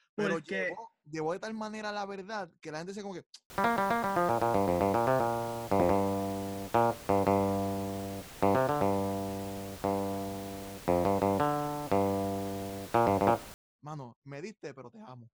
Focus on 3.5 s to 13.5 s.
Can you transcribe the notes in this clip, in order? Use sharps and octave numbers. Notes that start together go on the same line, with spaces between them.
G3
A#3
G3
A#3
G3
F3
A#2
A#2
G2
F2
G2
A#2
C3
A#2
G2
F2
G2
A#2
G2
G2
G2
C3
D3
G2
G2
F2
G2
G2
D3
G2
A#2
G2
G2
A#2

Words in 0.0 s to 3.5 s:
Pero llevó, llevó, de tal manera la verdad que la gente se como que,